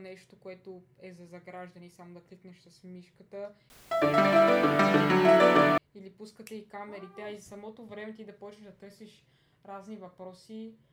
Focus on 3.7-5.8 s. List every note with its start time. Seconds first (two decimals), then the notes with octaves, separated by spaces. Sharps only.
3.91 E5
4.02 D3 D5
4.14 E5
4.18 G3
4.25 D5
4.32 E4 E5
4.47 B3 D5
4.63 D3
4.79 G3
4.94 D3
5.10 F#3
5.25 E4 E5
5.40 B3 D5
5.55 D3 D5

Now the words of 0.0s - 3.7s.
нещо, което е за заграждане и само да кликнеш с мишката,